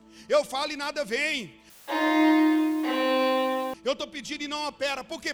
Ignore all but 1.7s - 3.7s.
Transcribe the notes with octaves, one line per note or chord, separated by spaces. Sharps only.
D#4 F4
C4